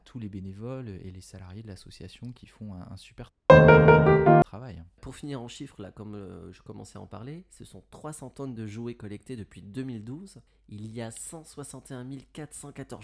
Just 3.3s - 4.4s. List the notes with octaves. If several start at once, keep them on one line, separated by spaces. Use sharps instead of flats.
F1 D#2 D#3 C5
A#4
A#4
G4
D#3 A#3 F4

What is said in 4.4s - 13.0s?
travail. Pour finir en chiffres, là, comme euh, je commençais à en parler, ce sont 300 tonnes de jouets collectés depuis 2012. Il y a 161 414